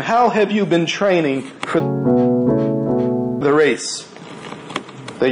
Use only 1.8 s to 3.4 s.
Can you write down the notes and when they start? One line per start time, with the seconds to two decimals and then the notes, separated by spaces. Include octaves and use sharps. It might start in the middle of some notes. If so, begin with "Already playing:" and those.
Already playing: C#3 F#3 A3 C#4
2.05 B2 B3 F#4 B4 E5
2.46 C#3 A3 E4 C#5
2.86 B2 A3 F#4 B4 E5